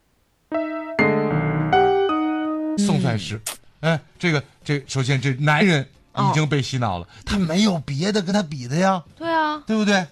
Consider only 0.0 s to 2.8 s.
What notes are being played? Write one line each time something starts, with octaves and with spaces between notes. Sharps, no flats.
D#4 E5
D3 G#3 A3 D#5 C7
B1 D#3
G4 F#5
D#4 D#6